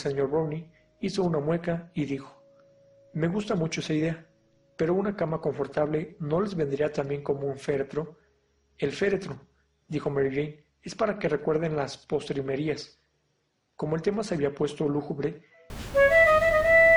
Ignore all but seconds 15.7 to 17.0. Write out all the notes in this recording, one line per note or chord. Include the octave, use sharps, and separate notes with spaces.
C#5
E5
D#5
E5
D#5
E5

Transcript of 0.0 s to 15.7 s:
señor Brownie hizo una mueca y dijo, Me gusta mucho esa idea, pero una cama confortable no les vendría también como un féretro. El féretro, dijo Mary Jane, es para que recuerden las postrimerías. Como el tema se había puesto lúgubre,